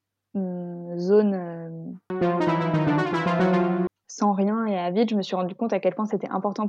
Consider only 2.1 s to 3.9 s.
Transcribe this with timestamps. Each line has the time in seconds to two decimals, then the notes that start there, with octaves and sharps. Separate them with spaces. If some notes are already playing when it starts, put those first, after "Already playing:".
Already playing: F#3 F#4
2.21 F3 F4
2.40 D#4
2.47 E3 E4
2.60 E3 E4
2.73 D#3 D#4
2.87 D3 D4
2.98 F#4
3.05 F4
3.13 E3 E4
3.26 F3 F4
3.39 F#3 F#4
3.52 F3 F4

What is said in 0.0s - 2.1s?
hum, zone euh,